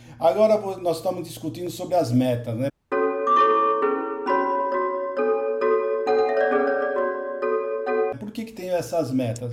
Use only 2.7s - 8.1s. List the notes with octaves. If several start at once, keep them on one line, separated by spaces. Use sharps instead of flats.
C#4 F#4 A4 C#5
D6
E4 A4 C#5 C#6
C#4 E4 G#4 B4
C#4 F#4 C#5 B5
F#4 C#5
D4 A4 C#5
F#4 A4 C#5
D4 A4 C#5 F#5
F#5
E5
C#5
D5
C#4 G#4 B4 D5
C#5
D5
F#4 C#5
F#4 A4 C#5
F#4 A4 C#5 F#5